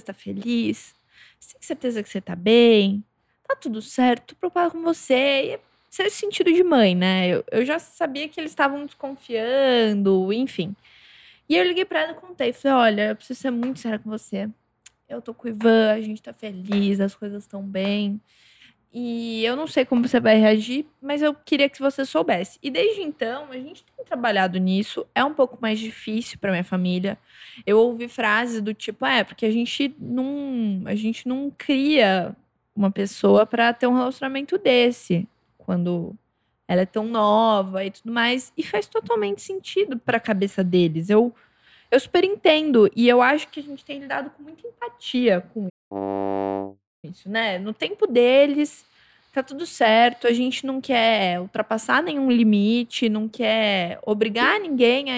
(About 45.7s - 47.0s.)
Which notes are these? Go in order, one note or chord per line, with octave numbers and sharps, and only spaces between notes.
G2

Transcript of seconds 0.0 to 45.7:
que tá feliz? Você tem certeza que você tá bem? Tá tudo certo, tô preocupada com você. E é esse sentido de mãe, né? Eu, eu já sabia que eles estavam desconfiando, enfim. E eu liguei pra ela e contei. Falei, olha, eu preciso ser muito séria com você. Eu tô com o Ivan, a gente tá feliz, as coisas estão bem. E eu não sei como você vai reagir, mas eu queria que você soubesse. E desde então, a gente tem trabalhado nisso. É um pouco mais difícil para minha família. Eu ouvi frases do tipo, é, porque a gente não, a gente não cria uma pessoa para ter um relacionamento desse, quando ela é tão nova e tudo mais, e faz totalmente sentido para a cabeça deles. Eu eu super entendo e eu acho que a gente tem lidado com muita empatia com